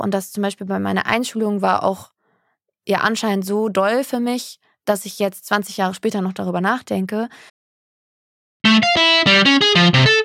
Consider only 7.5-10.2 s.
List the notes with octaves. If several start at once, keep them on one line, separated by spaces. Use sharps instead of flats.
A3
F5
E4
G3
C#4
G#4
F3
C3
A4